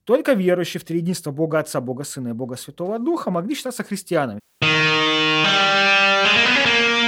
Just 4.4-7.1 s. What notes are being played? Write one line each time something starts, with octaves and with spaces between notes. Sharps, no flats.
D#3
G3
G#3
A#3
B3
C#4
A#3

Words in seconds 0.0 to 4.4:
Только верующие в триединство Бога Отца, Бога Сына и Бога Святого Духа могли считаться христианами.